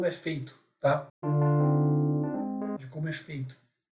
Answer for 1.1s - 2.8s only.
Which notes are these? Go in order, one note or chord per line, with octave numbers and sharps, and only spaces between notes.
D3 D4 F4
D4 F4
C4 D#4
D4
G#3 C4
G#3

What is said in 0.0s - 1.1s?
é feito, tá?